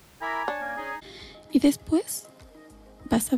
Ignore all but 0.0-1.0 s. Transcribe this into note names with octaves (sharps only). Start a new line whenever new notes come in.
E4 A#4 G#5 A#5 B5 D6
D4 C#5 A5
A#3 C#4
C#4 D#4 G#4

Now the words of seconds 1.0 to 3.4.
Y después vas a